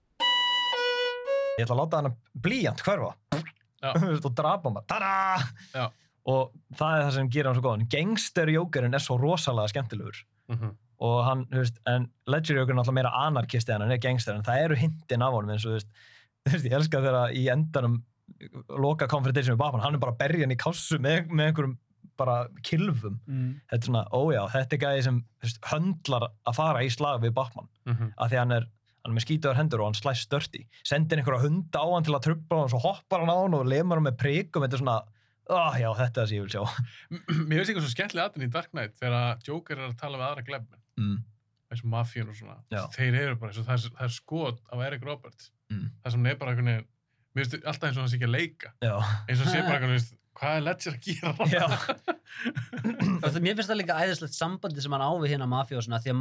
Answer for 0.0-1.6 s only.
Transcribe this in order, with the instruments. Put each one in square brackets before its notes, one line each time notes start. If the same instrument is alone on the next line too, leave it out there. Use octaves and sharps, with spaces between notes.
[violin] B5
B4
C#5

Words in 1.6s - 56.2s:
Ég ætla að láta hann blíjant hverfa. Og drapa hann bara. Og það er það sem gerir hann svo góðan. Gangster jókerinn er svo rosalega skemmtilegur. Mm og hann, þú veist, en Ledger Joker er náttúrulega meira anarkisti en hann er gangster en það eru hintin af honum eins og þú veist, þú veist ég elska þegar í endanum loka confrontation við Batman, hann er bara að berja hann í kassu með, með einhverjum bara kilfum, Mm. þetta er svona, ójá þetta er gæði sem veist, höndlar að fara í slag við Batman, -hmm. af því hann er hann er með skítuðar hendur og hann slæst störti sendir einhverja hunda á hann til að trubla hann og svo hoppar hann á hann og lemur hann með prikum. Þetta er svona, oh, já, þetta er það sem ég vil sjá Mér finnst eitthvað svo skemmtilega aðeins í Dark Knight þegar Joker er að tala við aðra glefn. mm. eins og mafíun og svona, Já. þeir eru bara eins og það er, það er skot af Eric Roberts Mm. það sem hann er bara einhvern veginn mér finnst alltaf eins og hann sé ekki að leika Já. eins og sé bara einhvern veginn, hvað er Ledger að gera það- Mér finnst það líka æðislegt sambandi sem hann á við hérna mafjósina því að